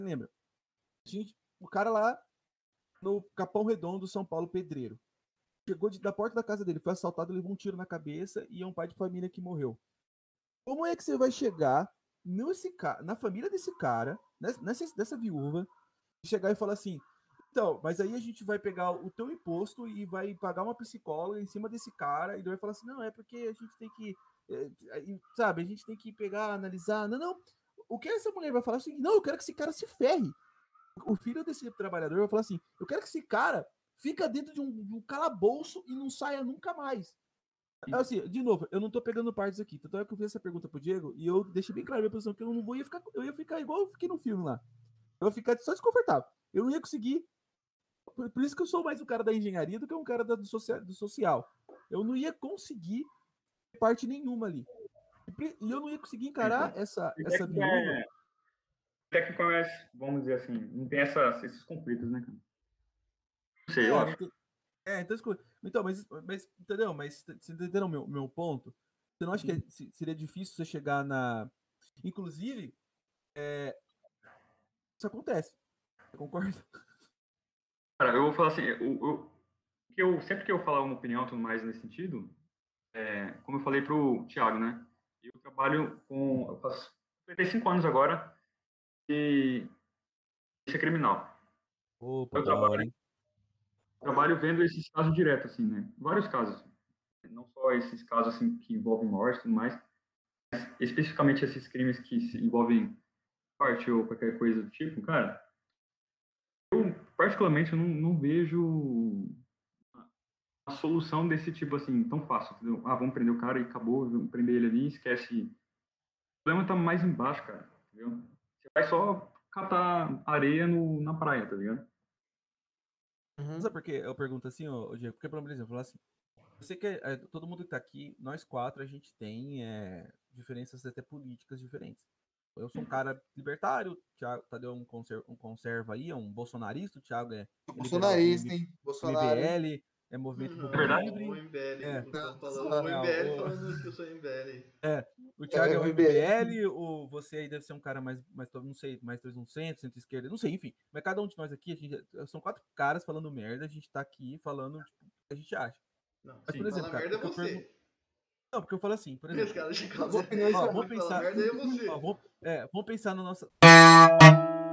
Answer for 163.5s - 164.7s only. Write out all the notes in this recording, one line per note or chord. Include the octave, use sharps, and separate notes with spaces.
E3
D#3